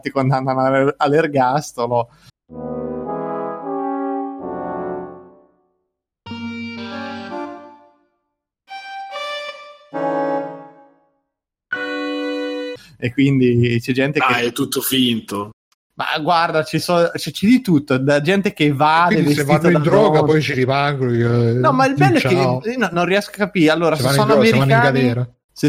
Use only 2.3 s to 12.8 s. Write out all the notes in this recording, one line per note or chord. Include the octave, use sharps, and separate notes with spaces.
D#2 B3
E3 G#3 C4 G#4
C#4 G4
C2 F2 F#3 A3 D4 F#4
G2 A#3 A#4
G3
C#4 D5 G#5
G6
D4 F4 D6
G5
D5
D3 E3 C#4 D#4
D4 F#4 B4 F#6